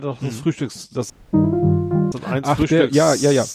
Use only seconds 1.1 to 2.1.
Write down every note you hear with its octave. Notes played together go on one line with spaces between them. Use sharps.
G2 D#3 G3 D#4
E4
F4
G2 D#3 G3
D#3 G3 F4